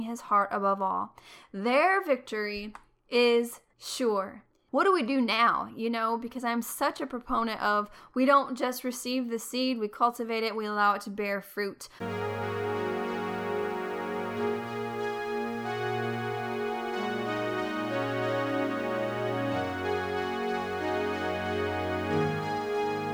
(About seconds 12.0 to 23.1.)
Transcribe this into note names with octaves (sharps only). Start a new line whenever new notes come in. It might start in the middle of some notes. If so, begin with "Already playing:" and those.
Already playing: G#2 F#3 A#3 A#4
G#4
F#4
F#4
F#4
A#2 A#3 G#4
G#4
G#4 G#5
F#4 F#5
A#2 G#3 F#4 F#5
D#4 D#5
D#4 D#5
C#4 C#5
D#4 D#5
F#2 F#3 A#3 F#4 F#5
G#4 G#5
F#4 F#5
F#4 F#5
D#4 D#5
F#4 F#5
F#4 F#5
G#2 D#3 A#3 G#4 G#5
G#4 G#5
G#4 G#5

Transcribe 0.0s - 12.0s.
His heart above all. Their victory is sure what do we do now? You know, because I'm such a proponent of we don't just receive the seed, we cultivate it, we allow it to bear fruit.